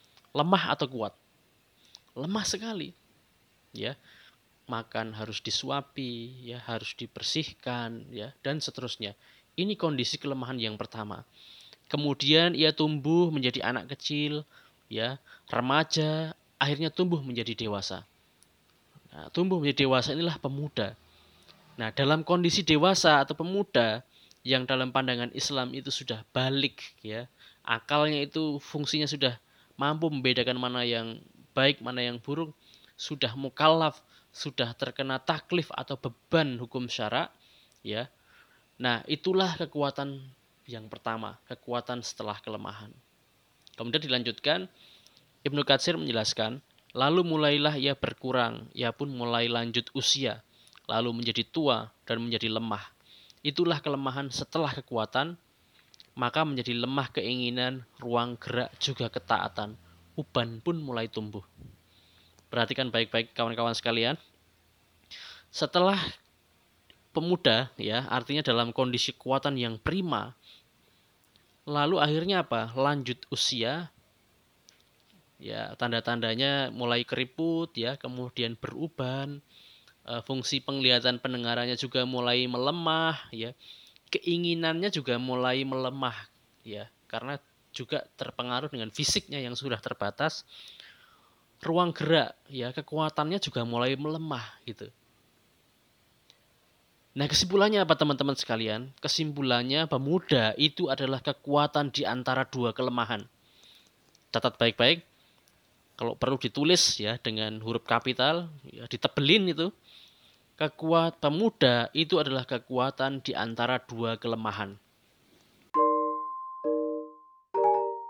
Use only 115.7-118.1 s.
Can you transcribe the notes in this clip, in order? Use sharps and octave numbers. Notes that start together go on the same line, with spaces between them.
D#4 A#4 D5 C6
D#4 A#4 D5
G4 A#4 D5 A#5
G#5
A#5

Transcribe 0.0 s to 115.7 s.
Lemah atau kuat? Lemah sekali ya makan harus disuapi, ya harus dibersihkan, ya dan seterusnya. Ini kondisi kelemahan yang pertama. Kemudian ia tumbuh menjadi anak kecil, ya remaja, akhirnya tumbuh menjadi dewasa. Nah, tumbuh menjadi dewasa inilah pemuda. Nah, dalam kondisi dewasa atau pemuda yang dalam pandangan Islam itu sudah balik, ya akalnya itu fungsinya sudah mampu membedakan mana yang baik, mana yang buruk, sudah mukallaf, sudah terkena taklif atau beban hukum syara, ya. Nah, itulah kekuatan yang pertama, kekuatan setelah kelemahan. Kemudian dilanjutkan Ibnu Katsir menjelaskan, lalu mulailah ia berkurang, ia pun mulai lanjut usia, lalu menjadi tua dan menjadi lemah. Itulah kelemahan setelah kekuatan, maka menjadi lemah keinginan, ruang gerak juga ketaatan. Uban pun mulai tumbuh. Perhatikan baik-baik kawan-kawan sekalian. Setelah pemuda ya, artinya dalam kondisi kekuatan yang prima. Lalu akhirnya apa? Lanjut usia. Ya, tanda-tandanya mulai keriput ya, kemudian beruban, e, fungsi penglihatan pendengarannya juga mulai melemah ya. Keinginannya juga mulai melemah ya, karena juga terpengaruh dengan fisiknya yang sudah terbatas ruang gerak ya kekuatannya juga mulai melemah gitu. Nah kesimpulannya apa teman-teman sekalian? Kesimpulannya pemuda itu adalah kekuatan di antara dua kelemahan. Catat baik-baik. Kalau perlu ditulis ya dengan huruf kapital, ya ditebelin itu. Kekuat pemuda itu adalah kekuatan di antara dua kelemahan.